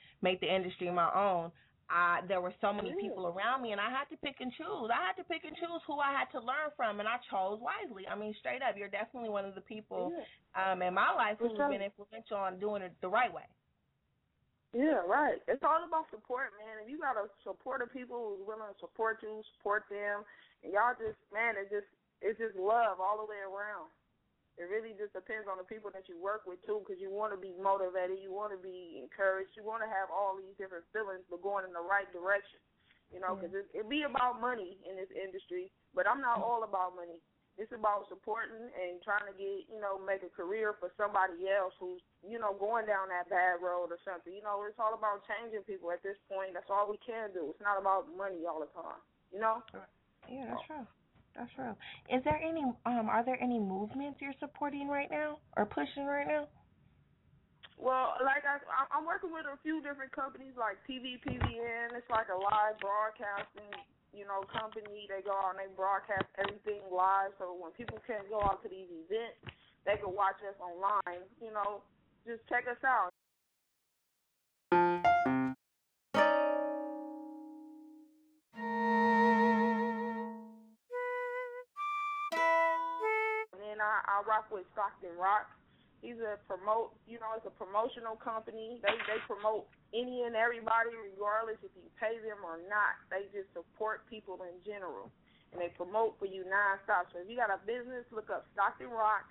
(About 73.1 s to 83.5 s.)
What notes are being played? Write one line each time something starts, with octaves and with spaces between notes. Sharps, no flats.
F3
F5
C3
C#4 D#4 D5
A3 A#4
B4
D6
E4 B4 E5
A4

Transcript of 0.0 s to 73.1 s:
make the industry my own. I there were so many people around me and I had to pick and choose. I had to pick and choose who I had to learn from and I chose wisely. I mean, straight up, you're definitely one of the people um in my life who's been influential on doing it the right way. Yeah, right. It's all about support, man. If you gotta support the people who's willing to support you, support them, and y'all just man, it just it's just love all the way around. It really just depends on the people that you work with too, because you want to be motivated, you want to be encouraged, you want to have all these different feelings, but going in the right direction. You know, because it, it be about money in this industry, but I'm not all about money. It's about supporting and trying to get, you know, make a career for somebody else who's, you know, going down that bad road or something. You know, it's all about changing people at this point. That's all we can do. It's not about money all the time. You know? Yeah, that's true. That's true. Is there any um are there any movements you're supporting right now or pushing right now? Well, like I, I- I'm working with a few different companies like TVPVN. It's like a live broadcasting, you know, company. They go out and they broadcast everything live. So when people can't go out to these events, they can watch us online. You know, just check us out.